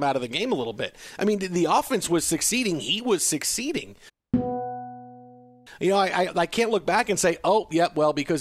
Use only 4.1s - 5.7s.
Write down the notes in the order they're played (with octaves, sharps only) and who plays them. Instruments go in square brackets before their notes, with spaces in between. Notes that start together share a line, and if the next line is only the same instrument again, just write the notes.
[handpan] B3